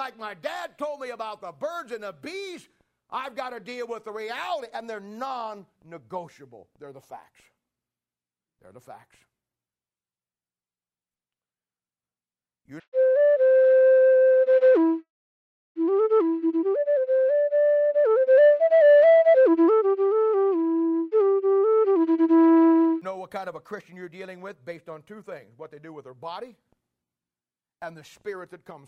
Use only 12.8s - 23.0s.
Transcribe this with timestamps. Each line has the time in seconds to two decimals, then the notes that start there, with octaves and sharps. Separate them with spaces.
12.95 C5
13.16 D5
13.38 C5
14.47 C5
14.61 C5
14.76 E4
15.77 E4
15.88 G4
15.99 A4
16.10 A4
16.21 E4
16.43 E4
16.53 E4
16.64 G4
16.75 D5
16.86 D5
16.97 C5
17.07 C5
17.30 D5
17.51 D5
17.94 D5
18.05 A4
18.16 C5
18.27 C5
18.38 D5
18.60 E5
18.71 E5
18.82 D5
19.03 E5
19.25 E5
19.36 C5
19.47 E4
19.57 E4
19.69 A4
19.83 G4
19.97 G4
20.12 A4
20.34 G4
20.55 E4
21.12 A4
21.21 G4
21.42 G4
21.64 A4
21.86 G4
21.96 E4
22.07 E4
22.18 E4
22.29 E4